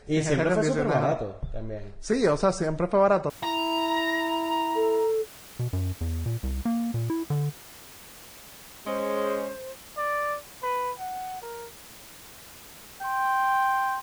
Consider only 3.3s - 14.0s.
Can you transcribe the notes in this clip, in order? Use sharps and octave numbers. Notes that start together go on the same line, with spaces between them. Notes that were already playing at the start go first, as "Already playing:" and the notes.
E4 A#5
A4
B2
F#2
E2
A#2
C2
A#3
A#2
E4
D3
G#3 C#4 C5
D5
B4
F#5
A#4
G5 C6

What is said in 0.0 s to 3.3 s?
Y Sin siempre fue súper barato también. Sí, o sea, siempre fue barato.